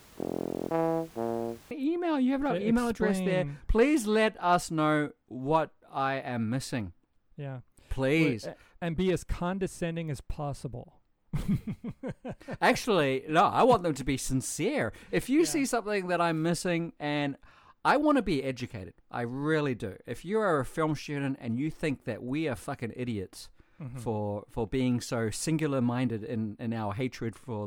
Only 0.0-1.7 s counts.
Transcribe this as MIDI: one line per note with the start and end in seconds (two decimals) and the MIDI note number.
0.18 0.70 29
0.71 1.01 52
1.16 1.51 46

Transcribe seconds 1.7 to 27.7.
email. You have our To email address there. Please let us know what I am missing. yeah. Please. And be as condescending as possible. Actually, no, I want them to be sincere. If you Yeah. see something that I'm missing and I want to be educated, I really do. If you are a film student and you think that we are fucking idiots Mhm. for for being so singular minded in, in our hatred for